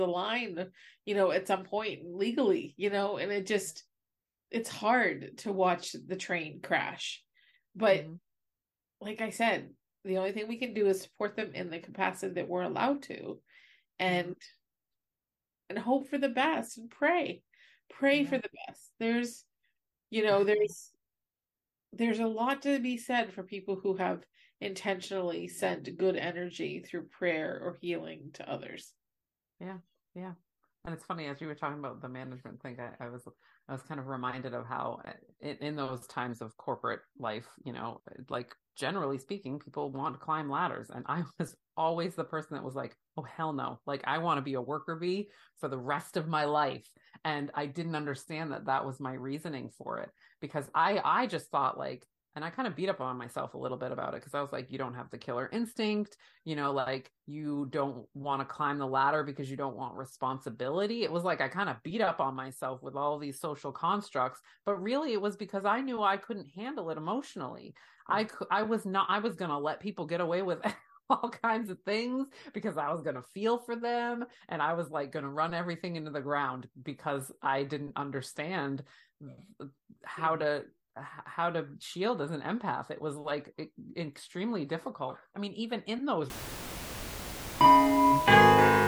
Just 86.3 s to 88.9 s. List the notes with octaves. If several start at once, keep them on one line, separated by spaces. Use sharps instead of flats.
C#3 D#4 B5
G#1 C4 F#4 G#4 A4 B4 B6
G#2